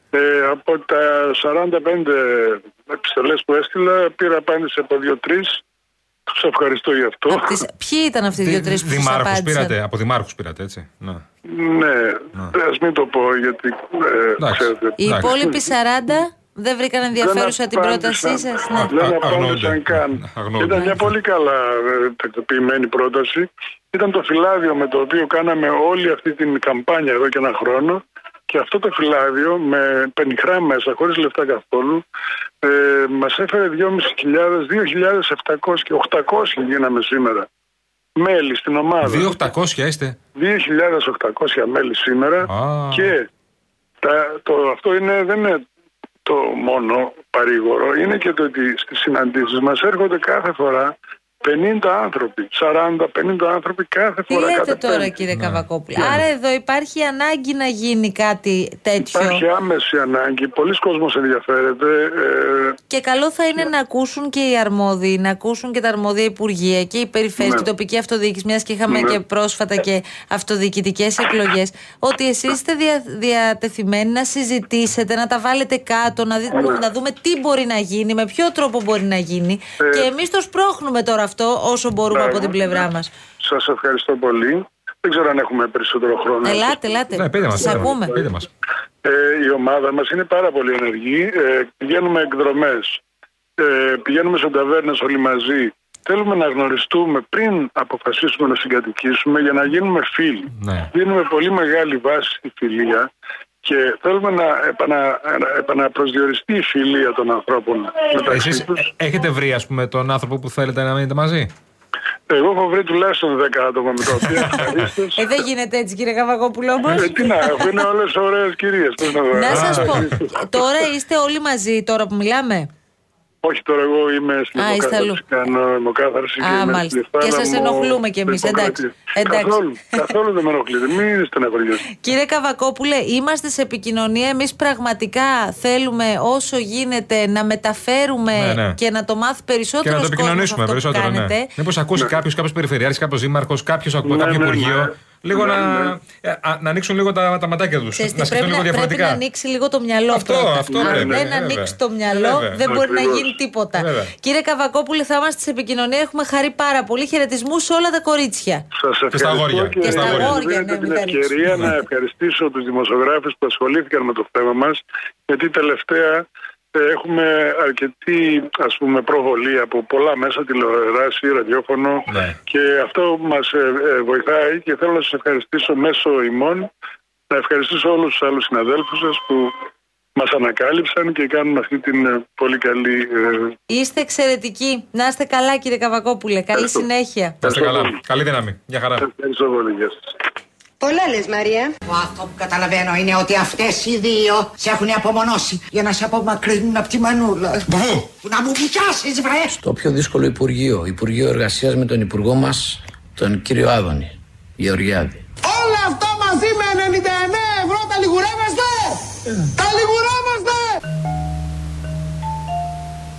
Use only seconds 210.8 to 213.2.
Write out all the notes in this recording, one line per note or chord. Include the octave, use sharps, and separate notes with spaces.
D#3
D2
D#3
A5
F5